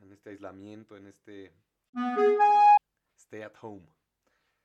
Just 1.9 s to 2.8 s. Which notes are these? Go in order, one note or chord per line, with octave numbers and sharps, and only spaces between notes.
B3
G#4
G#5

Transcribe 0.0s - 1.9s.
En este aislamiento, en este